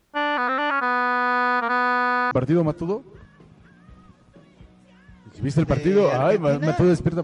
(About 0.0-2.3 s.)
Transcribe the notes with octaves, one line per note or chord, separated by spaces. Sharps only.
D4
B3
C4
D4
C#4
B3
A#3
B3